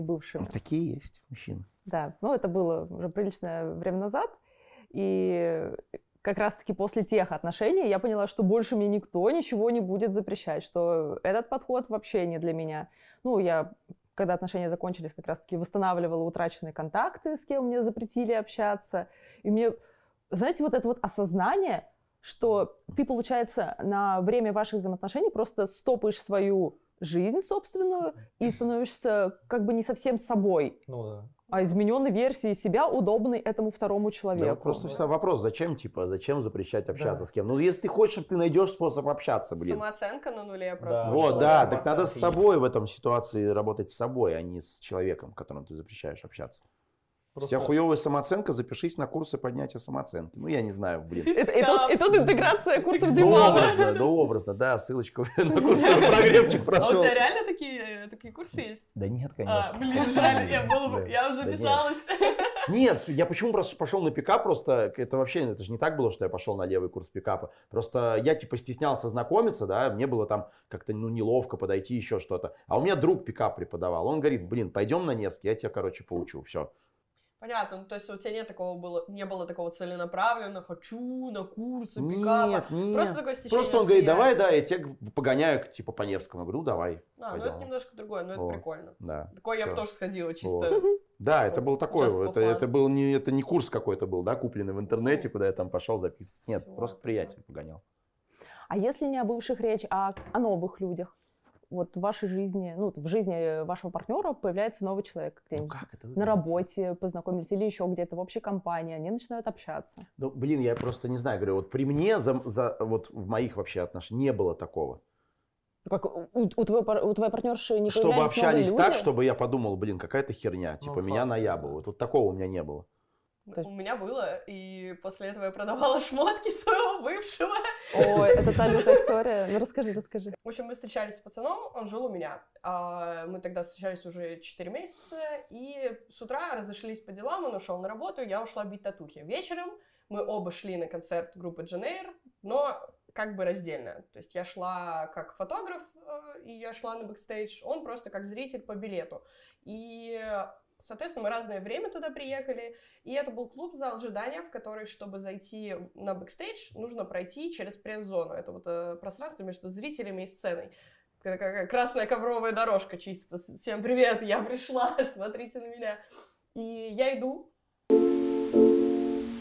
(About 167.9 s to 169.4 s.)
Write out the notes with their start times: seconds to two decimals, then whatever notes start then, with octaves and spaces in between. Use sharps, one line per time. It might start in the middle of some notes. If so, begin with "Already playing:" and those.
Already playing: A#3 C#4 F4 A4
168.53 A#3 C#4 F4 A4